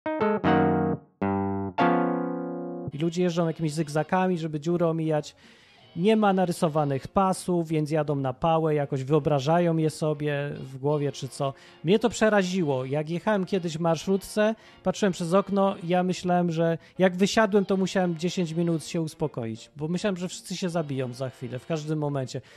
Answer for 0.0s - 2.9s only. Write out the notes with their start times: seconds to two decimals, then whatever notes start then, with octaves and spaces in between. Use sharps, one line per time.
0.06 D#4
0.21 G#3 A4
0.44 F#2 D#3 A#3 F#5
1.22 G2
1.78 F3 B3 C#4 C#5 F5 A5